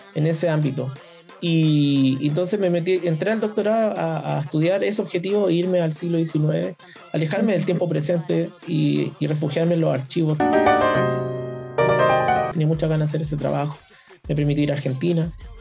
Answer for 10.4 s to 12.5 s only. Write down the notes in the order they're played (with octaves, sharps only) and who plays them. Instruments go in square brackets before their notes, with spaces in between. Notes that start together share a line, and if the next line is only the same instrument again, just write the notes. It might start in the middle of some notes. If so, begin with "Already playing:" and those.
Already playing: [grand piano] A#2 F#3 D4 D#4 F#4
D#4 G4
D5 F#5
C5 D#5
C3 F#3 C5 D#5
C3 D#3 F#3 A#4 D5
A#4 D5
C5 D#5
D#5 G5
G5
F#5
D#5